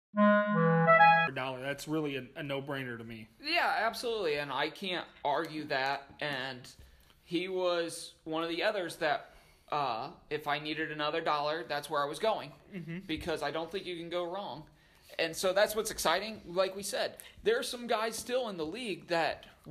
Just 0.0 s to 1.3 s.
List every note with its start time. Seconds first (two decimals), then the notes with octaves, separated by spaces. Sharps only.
0.17 G#3
0.52 E3
0.87 E5
0.99 G#5